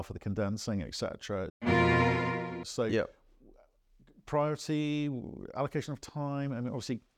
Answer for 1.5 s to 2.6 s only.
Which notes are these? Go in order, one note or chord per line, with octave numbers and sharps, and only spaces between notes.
F2 B2 F4 A#4